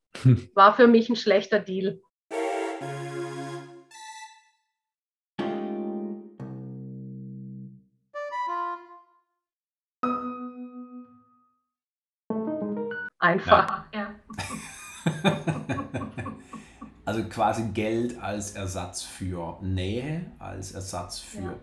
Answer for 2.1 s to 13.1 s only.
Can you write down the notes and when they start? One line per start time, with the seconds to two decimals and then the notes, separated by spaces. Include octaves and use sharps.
2.31 E4 G4 A4 A#4 C#5 F5
2.80 C#3 F4 G#6
3.91 A5 B6
5.39 G#3 A3 C#4 D#4 F4 G4
6.40 C2
8.15 D5
8.32 B5
8.48 F4
10.03 B3 D#6
12.30 A3
12.47 D#4
12.62 G#3
12.77 A#4
12.91 F#6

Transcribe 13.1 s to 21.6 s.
Einfach. Ja. also quasi Geld als Ersatz für Nähe, als Ersatz für ja.